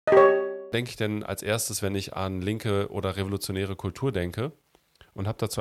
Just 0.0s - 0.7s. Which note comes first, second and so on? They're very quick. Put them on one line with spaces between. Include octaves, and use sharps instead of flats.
D#5 G4 C#5